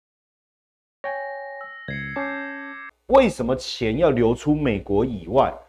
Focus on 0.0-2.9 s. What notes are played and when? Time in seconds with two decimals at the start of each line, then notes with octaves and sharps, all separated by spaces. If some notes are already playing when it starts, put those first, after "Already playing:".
1.04 C#5 G5 G#5 A#6
1.61 E6
1.88 C#2 G#6 C7 C#7
2.16 C#4 A5 D6 G6 C7